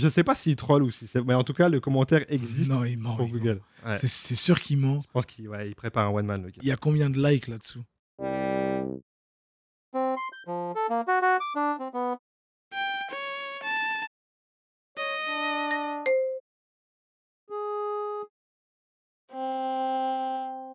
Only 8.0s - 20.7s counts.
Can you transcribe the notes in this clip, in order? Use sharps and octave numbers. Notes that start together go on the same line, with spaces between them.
C2 G3
C4
C6
G6
F3
A4
A#3
F#4
F#4
D6
D4
C4
B3
G5
C#5
A5
C#5 D#5
D4
A#6
C5
G#4
C4